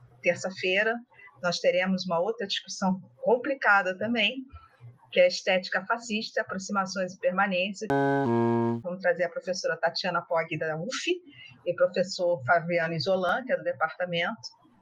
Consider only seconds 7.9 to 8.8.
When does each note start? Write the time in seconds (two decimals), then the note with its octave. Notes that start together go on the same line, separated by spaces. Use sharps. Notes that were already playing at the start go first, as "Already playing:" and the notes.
Already playing: C#3
8.25 A#2